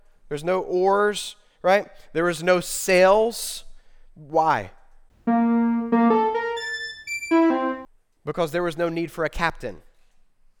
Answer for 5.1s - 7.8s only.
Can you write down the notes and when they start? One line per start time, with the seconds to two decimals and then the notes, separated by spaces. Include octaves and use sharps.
5.27 A#3
5.92 A#3
6.10 A4
6.34 A#4
6.57 A6
7.07 D7
7.31 E4
7.50 C4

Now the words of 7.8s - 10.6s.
Because there was no need for a captain,